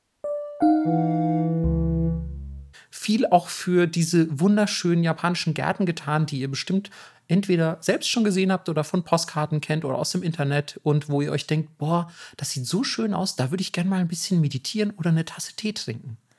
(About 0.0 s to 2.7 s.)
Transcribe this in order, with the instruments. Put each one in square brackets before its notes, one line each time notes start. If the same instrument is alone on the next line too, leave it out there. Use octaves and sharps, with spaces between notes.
[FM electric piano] D5
D#4 F5 F#5
[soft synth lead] E3
[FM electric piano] C#2